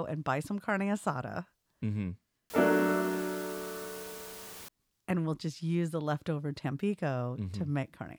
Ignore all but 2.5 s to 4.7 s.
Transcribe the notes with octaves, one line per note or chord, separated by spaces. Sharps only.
F#3 A3 D4 A4 A#4